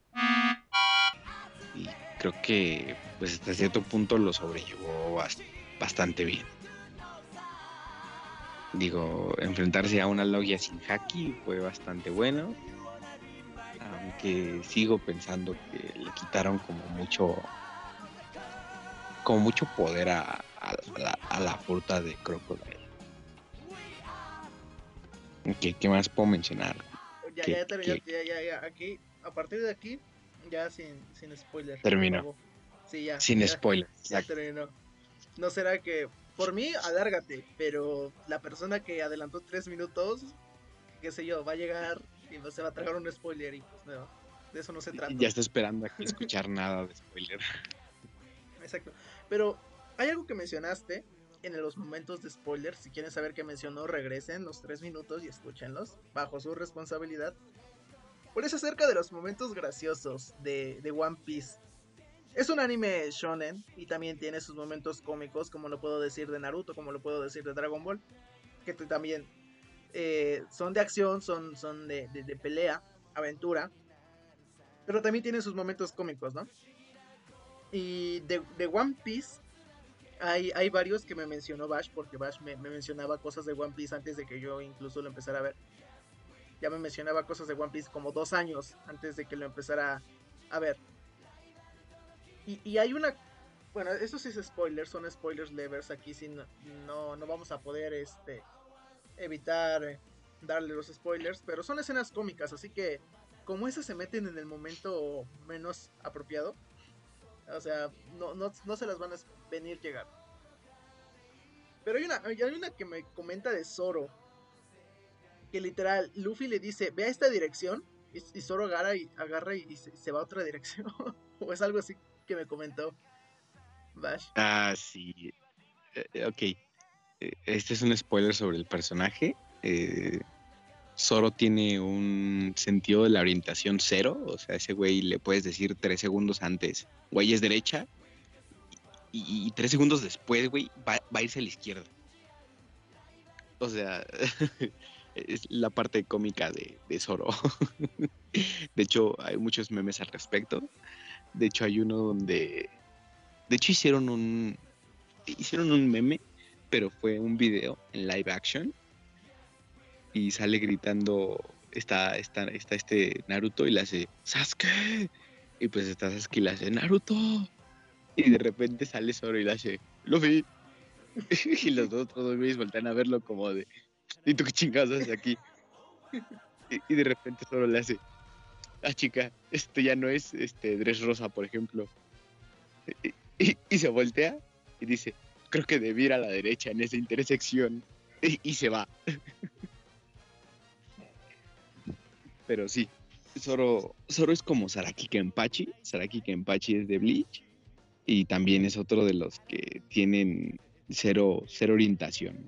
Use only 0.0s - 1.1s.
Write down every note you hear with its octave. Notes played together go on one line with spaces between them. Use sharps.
A#3 B3
G5 B5 C#6 F6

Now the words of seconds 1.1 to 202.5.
Y creo que, pues hasta cierto punto lo sobrellevó bas- bastante bien. Digo, enfrentarse a una logia sin haki fue bastante bueno. Aunque sigo pensando que le quitaron como mucho. Como mucho poder a, a la, a la de Crocodile. ¿qué más puedo mencionar? Ya, ¿Qué- ya, ya, ya, ya, ya, aquí, a partir de aquí, Ya sin, sin spoiler. Terminó. Sí, ya. Sin spoiler. Ya terminó. No será que, por mí, alárgate, pero la persona que adelantó tres minutos, qué sé yo, va a llegar y se va a tragar un spoiler y pues no, de eso no se trata. Ya está esperando a escuchar nada de spoiler. Exacto. Pero hay algo que mencionaste en los momentos de spoiler. Si quieren saber qué mencionó, regresen los tres minutos y escúchenlos bajo su responsabilidad. Por eso acerca de los momentos graciosos de, de One Piece. Es un anime shonen y también tiene sus momentos cómicos, como lo puedo decir de Naruto, como lo puedo decir de Dragon Ball, que también eh, son de acción, son, son de, de, pelea, aventura, pero también tiene sus momentos cómicos, ¿no? Y de, de One Piece hay, hay, varios que me mencionó Bash, porque Bash me, me, mencionaba cosas de One Piece antes de que yo incluso lo empezara a ver. Ya me mencionaba cosas de One Piece como dos años antes de que lo empezara a ver. Y, y hay una... Bueno, eso sí es spoilers, son spoilers levers. Aquí sí no, no, vamos a poder este, evitar darle los spoilers, pero son escenas cómicas, así que como esas se meten en el momento menos apropiado, o sea, no, no, no se las van a venir llegar. Pero hay una, hay una que me comenta de Zoro, que literal, Luffy le dice, ve a esta dirección, y, y Zoro agarra y, agarra y, se, va a otra dirección, o es algo así que me comentó Bash. Ah, sí. Eh, ok. Este es un spoiler sobre el personaje. Eh, Zoro tiene un sentido de la orientación cero. O sea, ese güey le puedes decir tres segundos antes, güey es derecha. Y, tres segundos después, güey, va, va, a irse a la izquierda. O sea, es la parte cómica de, de Zoro. de hecho, hay muchos memes al respecto. De hecho, hay uno donde. De hecho, hicieron un. Hicieron un meme pero fue un video en live action y sale gritando está, está, está este Naruto y le hace Sasuke y pues está Sasuke y le hace Naruto y de repente sale Zoro y le hace Luffy y los dos todos güeyes voltean a verlo como de ¿y tú qué chingados haces aquí? y, de repente Zoro le hace ah chica, esto ya no es este Dress Rosa por ejemplo y, se voltea y dice creo que debe ir a la derecha en esa intersección y, y se va. Pero sí, Zoro, Zoro es como Saraki Kenpachi. Saraki Kenpachi es de Bleach y también es otro de los que tienen cero, cero orientación.